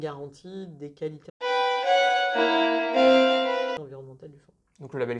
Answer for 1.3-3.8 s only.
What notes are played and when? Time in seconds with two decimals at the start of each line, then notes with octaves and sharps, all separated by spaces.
1.42 B4 G5
1.84 C#5 F#5
2.33 A#3 E4
2.93 C4 F5
3.45 B4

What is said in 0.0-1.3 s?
garantie des qualités